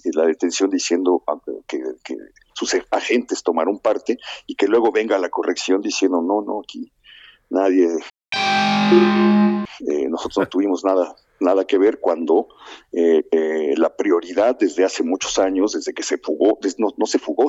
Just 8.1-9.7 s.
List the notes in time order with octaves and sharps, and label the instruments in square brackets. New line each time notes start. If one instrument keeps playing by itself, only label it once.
[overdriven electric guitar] G#3 G5
[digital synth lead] F4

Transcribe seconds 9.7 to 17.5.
eh, nosotros no tuvimos nada nada que ver cuando eh, eh, la prioridad desde hace muchos años, desde que se fugó, no, se fugó,